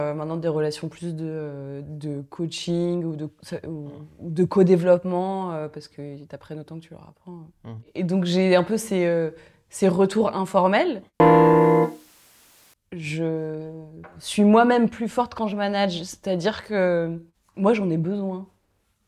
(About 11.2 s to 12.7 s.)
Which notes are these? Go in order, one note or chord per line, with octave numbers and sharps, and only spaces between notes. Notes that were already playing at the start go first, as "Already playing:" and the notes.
Already playing: E3 A#3 D4 F4